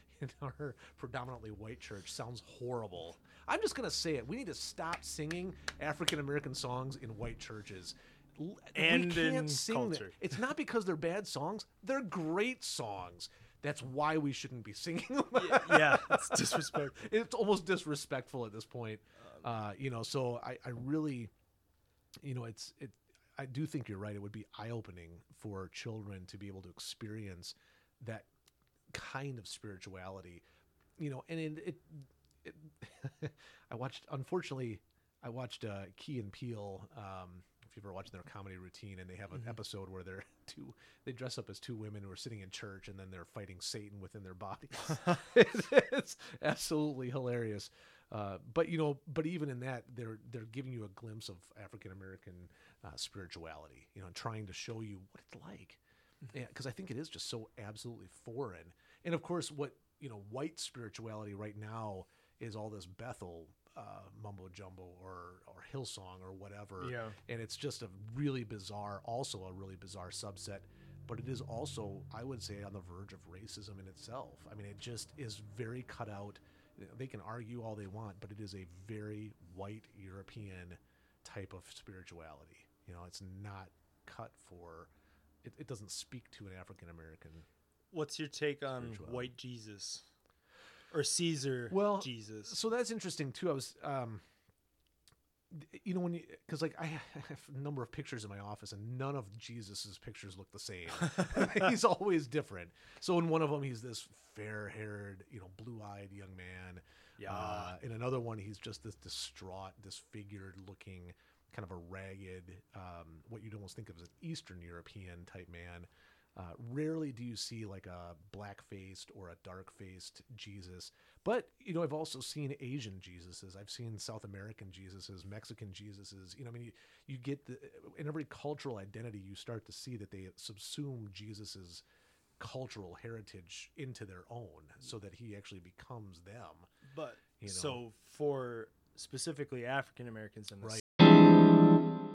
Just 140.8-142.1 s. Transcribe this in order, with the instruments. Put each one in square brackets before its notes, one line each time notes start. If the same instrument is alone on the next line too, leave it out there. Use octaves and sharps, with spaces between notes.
[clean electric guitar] E3 F3 G3 G#3 C4 D4